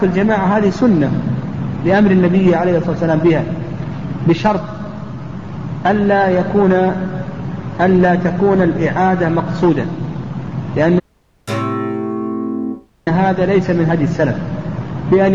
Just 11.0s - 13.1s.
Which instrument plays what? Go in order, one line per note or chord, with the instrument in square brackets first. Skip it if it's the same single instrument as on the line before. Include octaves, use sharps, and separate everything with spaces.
[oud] A2 C3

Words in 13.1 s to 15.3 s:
هذا ليس من هدي السلف. بأن